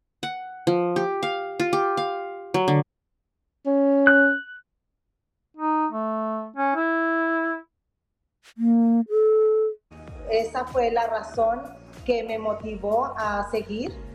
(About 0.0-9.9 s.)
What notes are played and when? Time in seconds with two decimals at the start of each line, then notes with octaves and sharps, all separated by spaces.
0.23 F#5
0.67 F3
0.96 G4
1.23 F5
1.60 F4
1.73 G4
1.97 F5
2.54 F#3
2.68 D3
3.66 C#4
4.07 F#6
5.57 D#4
5.92 A3
6.56 C#4
6.75 E4
8.58 A#3
9.10 A4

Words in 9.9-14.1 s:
Esa fue la razón que me motivó a seguir